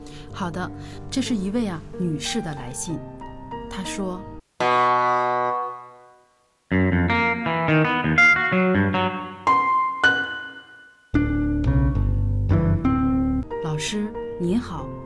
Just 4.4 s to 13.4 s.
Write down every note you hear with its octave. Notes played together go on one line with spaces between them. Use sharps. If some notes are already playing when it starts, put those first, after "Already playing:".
B2
F#2
F2
A#3
E3
D#3
B3
D#2
F5
F#4
F#3
G2
F#3
C6
F#6
D1 D4
B1 C#3
G1
F#1 G2 D3 E3
D1 C4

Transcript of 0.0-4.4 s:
好的，这是一位啊女士的来信，她说